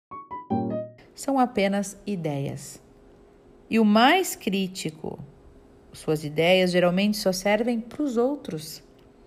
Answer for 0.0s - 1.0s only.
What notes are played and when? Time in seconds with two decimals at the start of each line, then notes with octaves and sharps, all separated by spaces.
0.11 C#6
0.31 B5
0.50 A#2 G3 A#3 C#4 G5
0.70 D#5